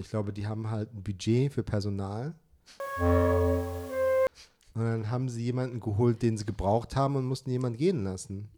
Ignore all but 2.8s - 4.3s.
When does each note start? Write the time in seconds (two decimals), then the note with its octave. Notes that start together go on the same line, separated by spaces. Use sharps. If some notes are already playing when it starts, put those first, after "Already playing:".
Already playing: C#5
2.99 F2
3.89 C5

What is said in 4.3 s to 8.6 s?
Und dann haben sie jemanden geholt, den sie gebraucht haben und mussten jemanden gehen lassen.